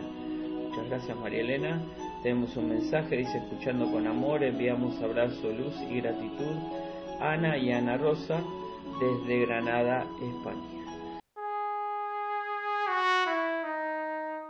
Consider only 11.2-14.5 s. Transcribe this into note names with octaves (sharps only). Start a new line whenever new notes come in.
G#4
F#4
E4
D#4